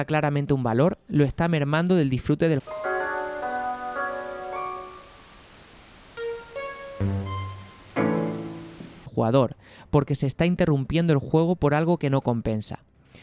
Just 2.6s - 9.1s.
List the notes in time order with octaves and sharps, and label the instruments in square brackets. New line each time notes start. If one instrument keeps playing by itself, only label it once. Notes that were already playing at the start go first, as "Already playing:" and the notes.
[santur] D#5 C6
C#4 F#4 G#4
D4
B3
C#4 D5
C#6 D6
[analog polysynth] A#4
C#5
G2
C6
[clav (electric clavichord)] A2 D3 E3 C#4 F4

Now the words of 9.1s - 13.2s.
jugador, porque se está interrumpiendo el juego por algo que no compensa.